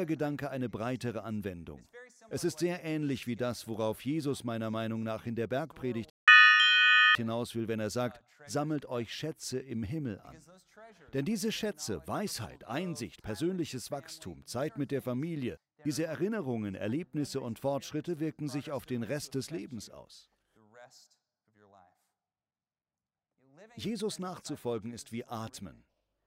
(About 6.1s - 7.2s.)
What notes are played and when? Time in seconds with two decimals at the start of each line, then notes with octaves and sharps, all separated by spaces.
6.28 D#6 F#6 A6 A#6 D#7 F#7
6.60 G7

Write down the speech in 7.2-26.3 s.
hinaus will, wenn er sagt, sammelt euch Schätze im Himmel an. Denn diese Schätze, Weisheit, Einsicht, persönliches Wachstum, Zeit mit der Familie, diese Erinnerungen, Erlebnisse und Fortschritte wirken sich auf den Rest des Lebens aus. Jesus nachzufolgen ist wie Atmen.